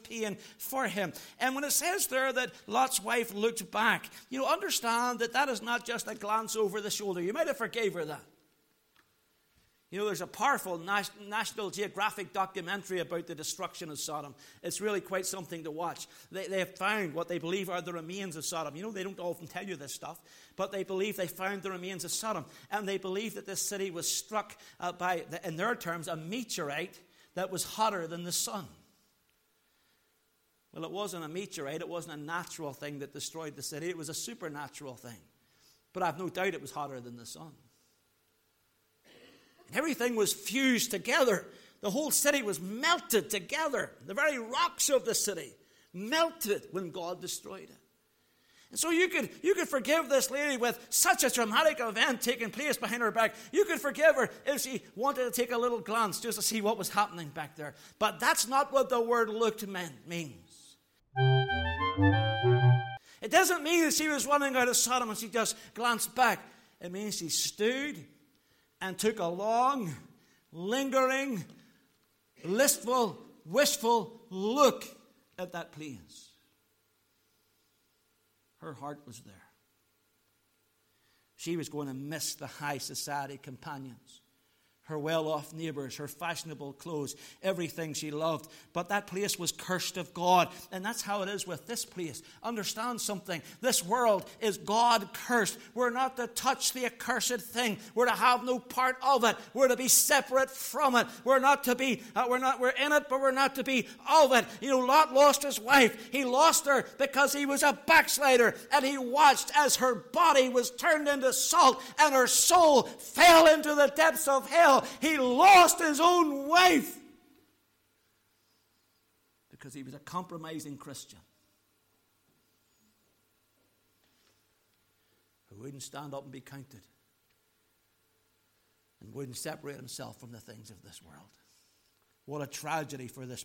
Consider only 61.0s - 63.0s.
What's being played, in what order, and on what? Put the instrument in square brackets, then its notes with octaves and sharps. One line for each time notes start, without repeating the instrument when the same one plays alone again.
[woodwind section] C3 [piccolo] G5
[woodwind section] E2 [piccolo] G5
[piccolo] A5
[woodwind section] F#2 [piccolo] C6
[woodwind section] G2
[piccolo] A5
[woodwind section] A2 [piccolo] G5
[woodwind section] B2
B2